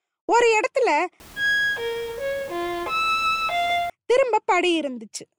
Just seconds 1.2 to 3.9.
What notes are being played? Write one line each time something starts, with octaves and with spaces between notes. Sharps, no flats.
G#6
A#4
C#5
F4
E6
F5